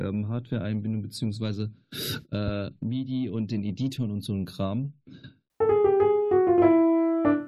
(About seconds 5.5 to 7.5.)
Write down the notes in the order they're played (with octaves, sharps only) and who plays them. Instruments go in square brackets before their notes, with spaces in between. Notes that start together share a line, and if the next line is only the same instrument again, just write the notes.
[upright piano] A4
G#4
G4
G#4
F#4
F4
F4
E4
D4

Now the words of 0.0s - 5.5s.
ähm, Hardware-Einbindung beziehungsweise äh, MIDI und den Editoren und so ein Kram,